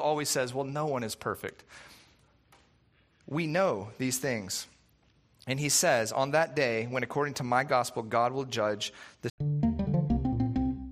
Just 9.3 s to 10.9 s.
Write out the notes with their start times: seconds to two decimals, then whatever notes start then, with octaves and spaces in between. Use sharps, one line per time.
9.40 D3
9.63 D#2 A#3
9.79 G3
9.87 D3
9.94 F3
10.10 C2 A#3
10.25 C4
10.32 A#2
10.40 C4
10.56 C2 C4